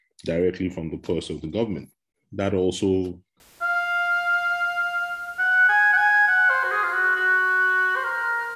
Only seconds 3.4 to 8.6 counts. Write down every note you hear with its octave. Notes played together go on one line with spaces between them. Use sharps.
F5
F#5
G#5
F#5
G#5
F#5
C5
F#4
G#4
F4
F#4
F#4
C5
A#4